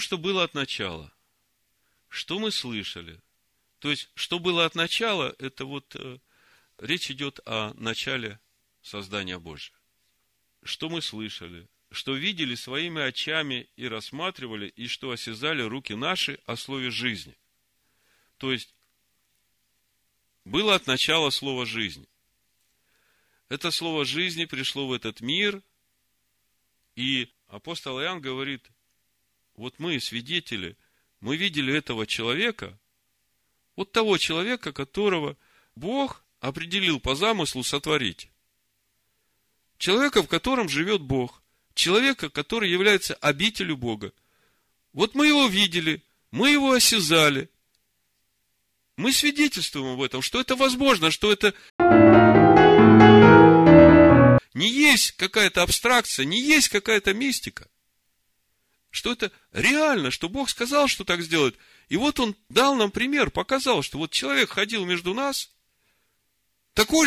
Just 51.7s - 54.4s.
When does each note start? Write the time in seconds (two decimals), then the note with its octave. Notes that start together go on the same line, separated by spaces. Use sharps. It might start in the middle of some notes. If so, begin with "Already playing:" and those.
51.80 F4
51.91 A2 D4 E4
52.07 F#4
52.13 D#4 F4
52.35 E3 F4 G4
52.56 F#4 G#4
52.78 A2
53.00 F#4 G#4
53.22 E3 G#4 A#4
53.66 E2 D4 E4
53.78 D#4
53.88 D4 E4
54.10 B2 C#4